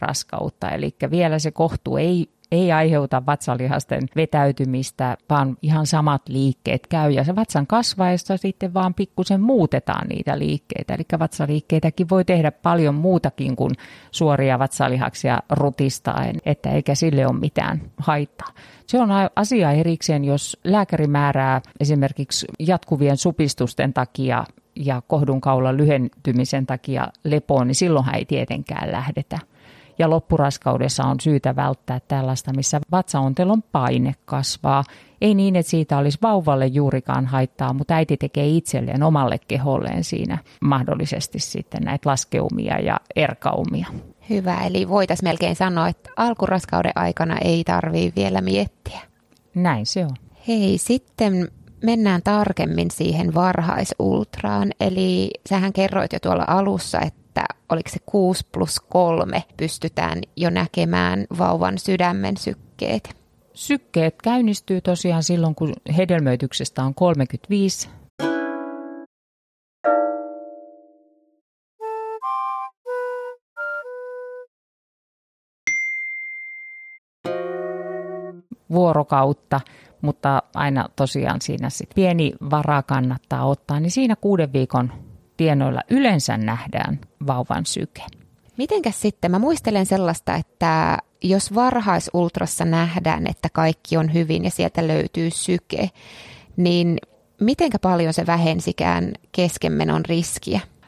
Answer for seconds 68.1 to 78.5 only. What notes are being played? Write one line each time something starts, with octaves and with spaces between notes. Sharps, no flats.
C#4 D4 E4 B4
D#4 E4 G#4 B4 D5 F5
A4 A5
G5 C6 D6
B4 A#5
D5 A#5 F6
B4
C7
F3 F#4 D#5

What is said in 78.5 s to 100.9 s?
vuorokautta, mutta aina tosiaan siinä sit pieni vara kannattaa ottaa, niin siinä kuuden viikon tienoilla yleensä nähdään vauvan syke. Mitenkäs sitten, mä muistelen sellaista, että jos varhaisultrassa nähdään, että kaikki on hyvin ja sieltä löytyy syke, niin mitenkä paljon se vähensikään keskenmenon riskiä?